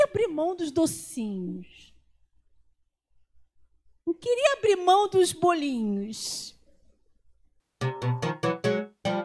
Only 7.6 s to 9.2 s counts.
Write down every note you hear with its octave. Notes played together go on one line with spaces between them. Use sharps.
C3
B2
D#3 F3
E3 F#3
F#3 G#3
F3 G3